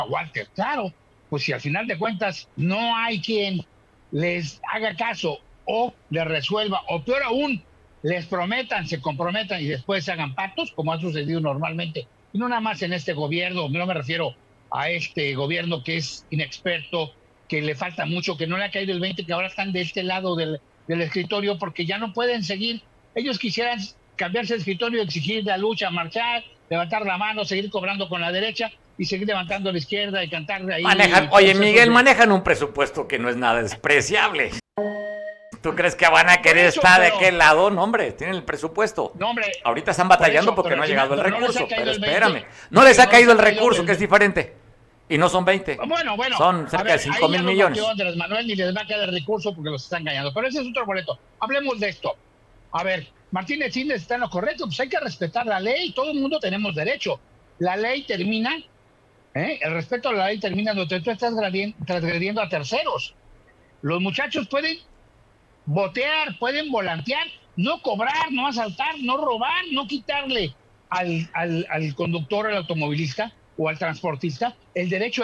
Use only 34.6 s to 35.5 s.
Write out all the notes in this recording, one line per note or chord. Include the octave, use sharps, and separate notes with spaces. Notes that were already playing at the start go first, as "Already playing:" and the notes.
G#3 D#5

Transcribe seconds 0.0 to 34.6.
a Walter. Claro, pues si al final de cuentas no hay quien les haga caso o les resuelva, o peor aún, les prometan, se comprometan y después hagan pactos, como ha sucedido normalmente. Y no nada más en este gobierno, no me refiero a este gobierno que es inexperto, que le falta mucho, que no le ha caído el 20, que ahora están de este lado del, escritorio porque ya no pueden seguir. Ellos quisieran cambiarse el escritorio, exigir la lucha, marchar, levantar la mano, seguir cobrando con la derecha y seguir levantando a la izquierda y cantar de ahí. Manejan, oye, Miguel, manejan un presupuesto que no es nada despreciable.